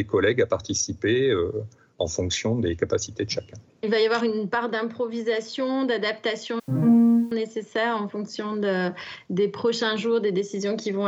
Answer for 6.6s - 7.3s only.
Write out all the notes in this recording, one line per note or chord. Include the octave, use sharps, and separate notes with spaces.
C3
D#3
A#3